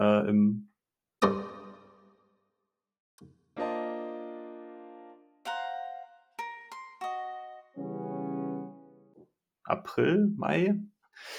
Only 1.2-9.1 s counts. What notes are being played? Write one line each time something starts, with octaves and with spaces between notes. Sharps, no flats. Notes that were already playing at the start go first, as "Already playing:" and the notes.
G2 C5 D5 A#5 D#6
A#3 D4 F4 C5 D#5 A5
C5 F5 F#5 A#5
A#4
C6
F#4 D#5
C#3 E3 G3 B3 C#4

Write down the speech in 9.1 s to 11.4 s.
April, Mai,